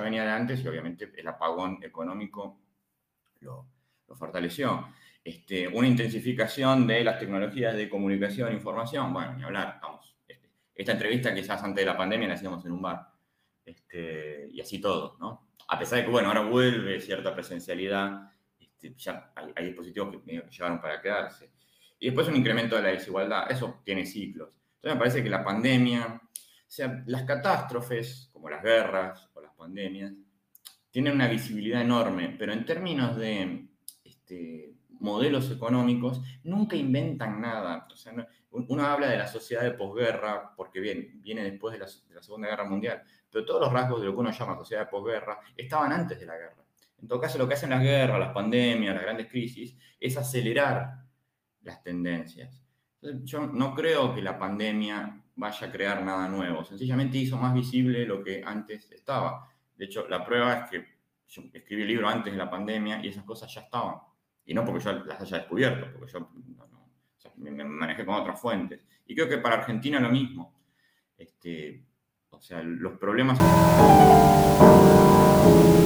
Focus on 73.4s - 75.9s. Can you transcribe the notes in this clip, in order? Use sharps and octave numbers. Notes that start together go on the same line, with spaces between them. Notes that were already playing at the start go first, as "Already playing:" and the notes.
Already playing: F#1 E2 B2 F#3
F1 D#2 D3 G3 G#5
G5
F#5
F5 G5
F#1 F2 D3 G3 A#3
F1 F2 C#3 E3 G#3